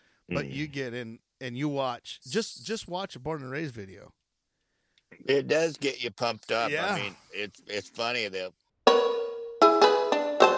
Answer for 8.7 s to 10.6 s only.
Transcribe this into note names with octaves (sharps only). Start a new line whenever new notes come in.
A#4 B4 C#5
E4 G#4
G#4 B4
D4
F#3 C5 A5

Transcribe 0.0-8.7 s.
But Mm. you get in and you watch just just watch a born and raised video. it does get you pumped up Yeah. i mean it's it's funny that